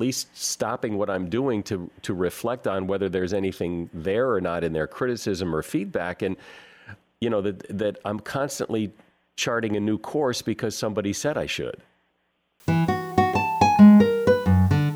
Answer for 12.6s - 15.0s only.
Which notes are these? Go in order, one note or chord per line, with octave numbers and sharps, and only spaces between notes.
E3
F#4
F#4
A5
G#5
G#3
A#4
B4
F#2
D3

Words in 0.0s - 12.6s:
least stopping what I'm doing to to reflect on whether there's anything there or not in their criticism or feedback, and you know that that I'm constantly charting a new course because somebody said I should."